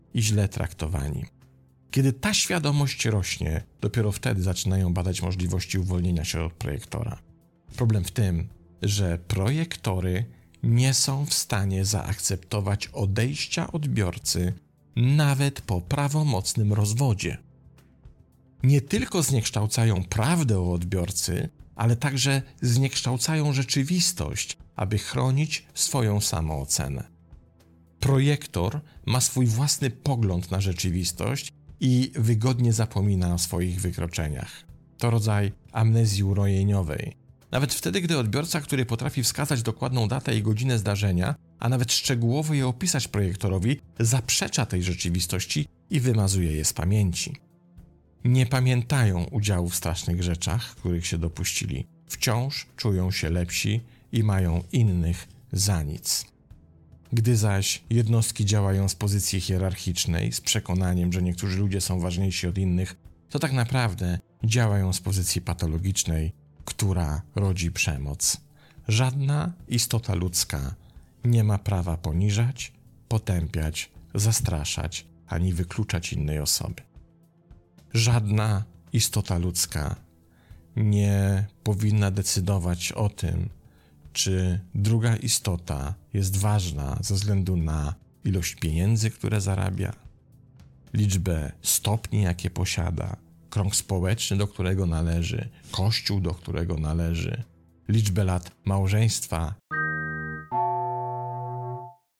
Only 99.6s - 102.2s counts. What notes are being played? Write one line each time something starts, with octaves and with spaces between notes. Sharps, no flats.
D#2 D#6 G6 A#6
B2 F5 A5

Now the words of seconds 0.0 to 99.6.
i źle traktowani. Kiedy ta świadomość rośnie, dopiero wtedy zaczynają badać możliwości uwolnienia się od projektora. Problem w tym, że projektory nie są w stanie zaakceptować odejścia odbiorcy nawet po prawomocnym rozwodzie. Nie tylko zniekształcają prawdę o odbiorcy, ale także zniekształcają rzeczywistość, aby chronić swoją samoocenę. Projektor ma swój własny pogląd na rzeczywistość i wygodnie zapomina o swoich wykroczeniach. To rodzaj amnezji urojeniowej. Nawet wtedy, gdy odbiorca, który potrafi wskazać dokładną datę i godzinę zdarzenia, a nawet szczegółowo je opisać projektorowi, zaprzecza tej rzeczywistości i wymazuje je z pamięci. Nie pamiętają udziału w strasznych rzeczach, których się dopuścili. Wciąż czują się lepsi i mają innych za nic. Gdy zaś jednostki działają z pozycji hierarchicznej, z przekonaniem, że niektórzy ludzie są ważniejsi od innych, to tak naprawdę działają z pozycji patologicznej, która rodzi przemoc. Żadna istota ludzka nie ma prawa poniżać, potępiać, zastraszać ani wykluczać innej osoby. Żadna istota ludzka nie powinna decydować o tym, czy druga istota jest ważna ze względu na ilość pieniędzy, które zarabia, liczbę stopni, jakie posiada, krąg społeczny, do którego należy, kościół, do którego należy, liczbę lat małżeństwa